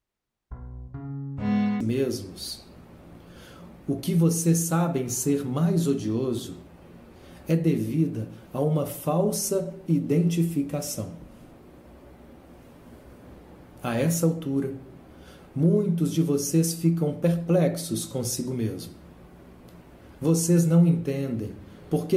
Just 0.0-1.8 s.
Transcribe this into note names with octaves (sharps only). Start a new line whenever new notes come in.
B1
C#3
G#2 G#3 B3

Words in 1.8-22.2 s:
mesmos, o que vocês sabem ser mais odioso, é devida a uma falsa identificação. A essa altura, muitos de vocês ficam perplexos consigo mesmo. Vocês não entendem porque